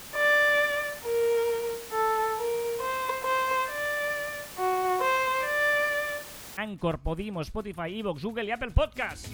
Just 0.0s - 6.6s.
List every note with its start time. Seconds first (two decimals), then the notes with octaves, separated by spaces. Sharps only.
0.16 D5
1.04 A#4
1.92 A4
2.37 A#4
2.81 C5
3.24 C5
3.69 D5
4.58 F#4
5.01 C5
5.46 D5